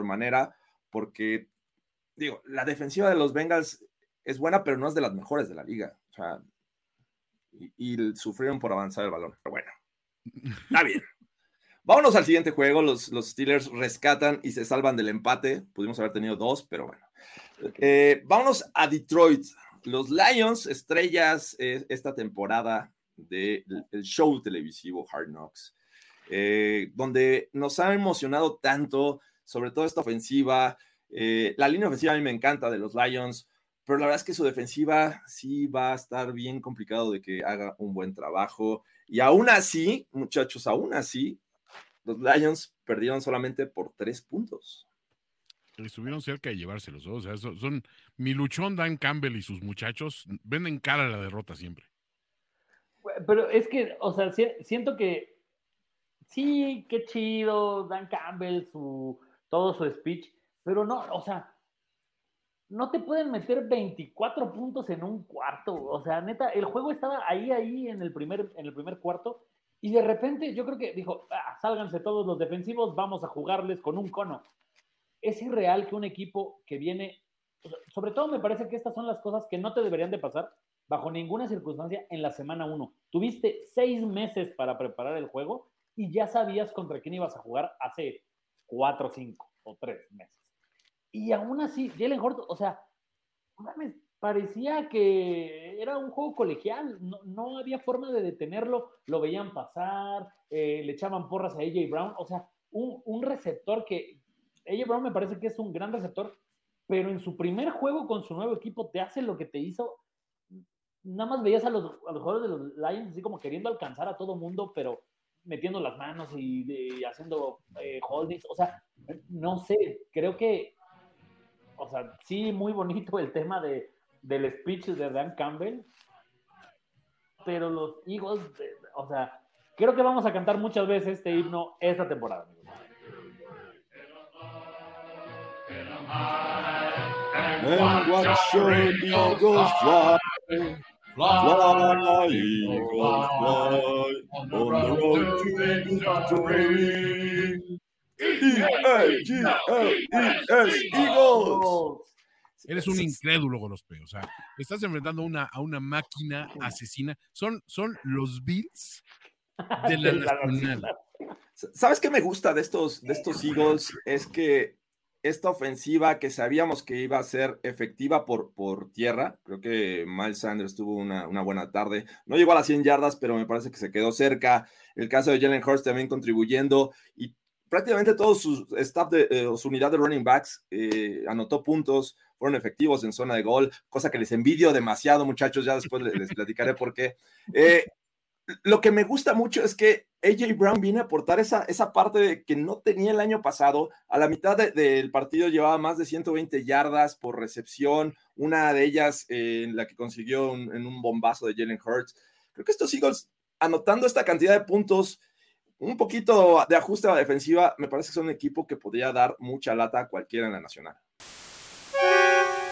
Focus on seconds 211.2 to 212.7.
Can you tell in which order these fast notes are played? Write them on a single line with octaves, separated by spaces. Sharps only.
C#5 G5 F#4 G#5 G4